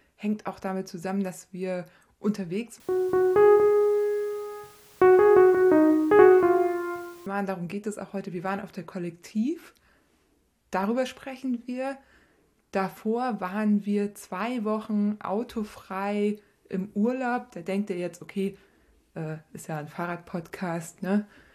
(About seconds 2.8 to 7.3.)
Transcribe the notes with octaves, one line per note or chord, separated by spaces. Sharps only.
F#4
F#4
G#4
G#4
F#4
G#4
F#4
F#4
D#4
G#4
F#4
F4